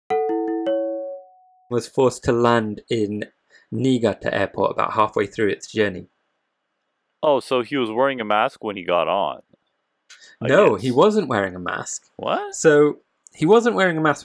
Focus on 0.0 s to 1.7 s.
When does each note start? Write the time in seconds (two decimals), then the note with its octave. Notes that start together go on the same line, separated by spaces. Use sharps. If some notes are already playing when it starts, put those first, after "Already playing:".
0.10 A4 F#5
0.29 E4
0.48 E4
0.67 C#5